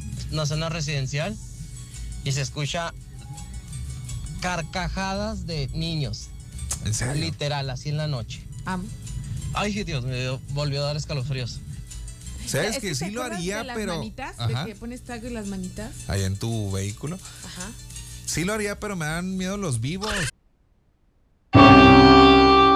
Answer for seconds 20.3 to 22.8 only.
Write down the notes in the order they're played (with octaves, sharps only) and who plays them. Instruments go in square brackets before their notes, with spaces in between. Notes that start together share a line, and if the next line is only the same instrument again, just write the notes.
[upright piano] C2 C#4 C#6 [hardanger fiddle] G4